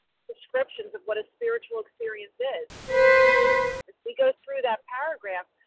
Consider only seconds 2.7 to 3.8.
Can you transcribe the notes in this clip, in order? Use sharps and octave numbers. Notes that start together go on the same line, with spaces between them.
B4 C5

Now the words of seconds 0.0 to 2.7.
descriptions of what a spiritual experience is.